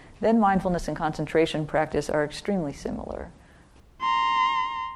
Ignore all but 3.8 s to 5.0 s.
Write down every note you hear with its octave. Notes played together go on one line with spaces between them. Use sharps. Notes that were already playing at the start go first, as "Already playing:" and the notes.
A#5 C6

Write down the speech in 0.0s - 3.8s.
then mindfulness and concentration practice are extremely similar.